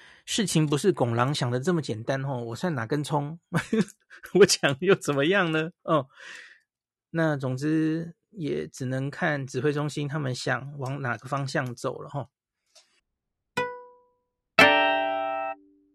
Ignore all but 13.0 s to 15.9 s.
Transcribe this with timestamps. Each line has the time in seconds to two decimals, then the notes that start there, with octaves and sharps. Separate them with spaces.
13.57 B4
14.59 D4 G4 A4 E5 G5 A#5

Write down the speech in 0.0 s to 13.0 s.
事情，不是拱狼想的这么简单哦。我算哪根葱，我讲又怎么样呢？哦，那总之也只能看指挥中心他们想往哪个方向走了哈、哦。